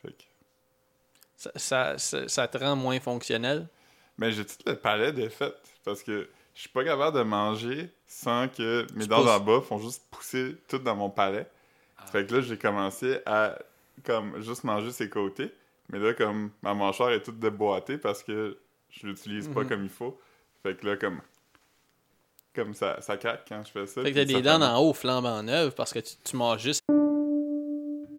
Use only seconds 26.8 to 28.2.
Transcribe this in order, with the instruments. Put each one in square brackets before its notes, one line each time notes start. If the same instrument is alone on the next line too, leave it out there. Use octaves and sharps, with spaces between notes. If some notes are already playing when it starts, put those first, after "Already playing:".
[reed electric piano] D4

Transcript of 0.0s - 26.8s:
Fait que... Ça, ça, ça, ça te rend moins fonctionnel? Mais j'ai tout le palais défait parce que je suis pas capable de manger sans que mes Tu dents d'en bas font juste pousser tout dans mon palais. Ah. Fait que là, j'ai commencé à comme juste manger ses côtés. Mais là, comme ma mâchoire est toute déboîtée parce que je l'utilise pas Mhm. comme il faut. Fait que là, comme. Comme ça, ça craque quand je fais ça. Fait que t'as des dents en haut flambant neuves parce que tu, tu manges juste